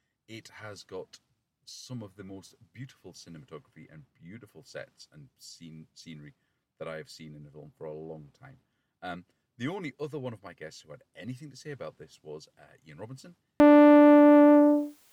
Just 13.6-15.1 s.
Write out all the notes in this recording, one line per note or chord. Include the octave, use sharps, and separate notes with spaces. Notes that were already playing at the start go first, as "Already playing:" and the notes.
Already playing: D4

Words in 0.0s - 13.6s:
It has got some of the most beautiful cinematography and beautiful sets and scene, scenery that I have seen in a film for a long time. Um, the only other one of my guests who had anything to say about this was uh, Ian Robinson.